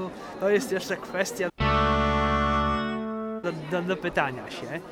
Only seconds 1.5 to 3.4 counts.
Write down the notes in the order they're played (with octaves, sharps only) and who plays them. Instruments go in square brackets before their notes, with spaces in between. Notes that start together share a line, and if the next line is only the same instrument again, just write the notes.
[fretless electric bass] C#2 [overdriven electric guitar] A3 [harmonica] D4 F#4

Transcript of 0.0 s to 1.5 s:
to jest jeszcze kwestia